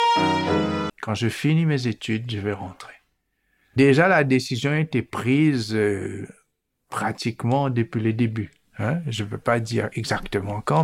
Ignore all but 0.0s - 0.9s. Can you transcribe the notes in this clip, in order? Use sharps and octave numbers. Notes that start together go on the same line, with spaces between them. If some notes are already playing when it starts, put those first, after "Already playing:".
Already playing: A#4
F#2 D#3 F#3
F2 D#3 G#3 B4